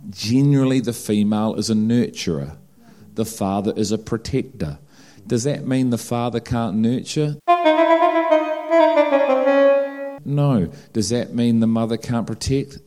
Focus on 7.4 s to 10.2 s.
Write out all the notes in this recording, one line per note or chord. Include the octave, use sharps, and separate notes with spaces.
F4
D#4
E4
E4
F4
E4
D#4
E4
D#4
D4
C#4
C4
C#4